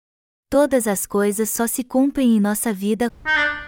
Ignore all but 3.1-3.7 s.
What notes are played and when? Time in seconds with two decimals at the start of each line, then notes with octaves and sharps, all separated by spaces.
3.26 D#4
3.36 D4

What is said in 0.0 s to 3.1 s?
Todas as coisas só se cumprem em nossa vida